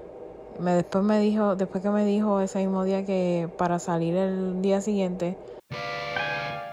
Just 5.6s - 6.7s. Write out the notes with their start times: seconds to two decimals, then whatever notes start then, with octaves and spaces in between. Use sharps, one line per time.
5.71 D2 B4 D5 F5
6.16 G5 G#5